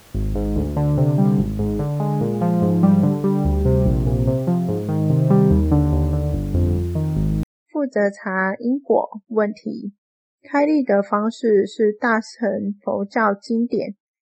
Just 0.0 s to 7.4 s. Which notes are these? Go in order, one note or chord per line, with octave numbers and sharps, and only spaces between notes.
G#1
G#2
D2
D3
C3
G3
G#1
G#2
D3
G#3
A#2
F3
G#2
G3
D3
G3
D2
C3
A#1
A#2
C3
F3
G#2
D#3
C3
G3
D#2
D3
D#2
D3
G1
F2
F2
D#3
G#1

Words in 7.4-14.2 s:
负责查因果问题。开立的方式是大乘佛教经典，